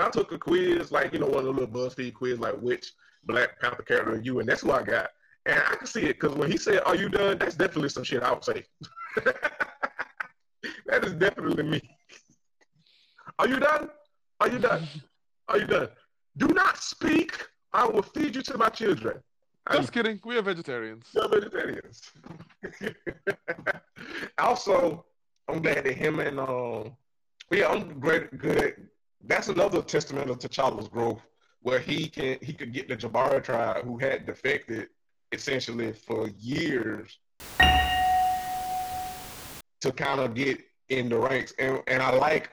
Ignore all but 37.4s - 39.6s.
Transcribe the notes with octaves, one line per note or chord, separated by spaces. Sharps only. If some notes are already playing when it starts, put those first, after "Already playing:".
F#5 A#6 F7